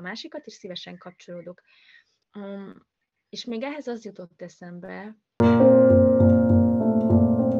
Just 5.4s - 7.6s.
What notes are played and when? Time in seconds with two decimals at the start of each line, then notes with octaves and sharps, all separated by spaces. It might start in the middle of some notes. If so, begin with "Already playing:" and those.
Already playing: A#2 A#4
5.60 C4
5.90 A#2
6.20 A#2
6.50 A#2
6.80 A3
7.10 A#2
7.39 C4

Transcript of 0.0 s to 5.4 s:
másikat, és szívesen kapcsolódok. És még ehhez az jutott eszembe,